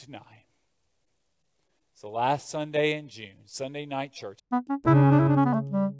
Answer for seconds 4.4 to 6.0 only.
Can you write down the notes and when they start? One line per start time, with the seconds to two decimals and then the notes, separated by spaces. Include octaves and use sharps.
4.52 B3
4.70 C#4
4.87 C#3 E4
4.95 D4
5.03 C#4
5.12 D4
5.20 E4
5.28 D4
5.37 C#4
5.45 B3
5.54 A3
5.71 G3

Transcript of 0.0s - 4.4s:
tonight. It's the last Sunday in June, Sunday night church.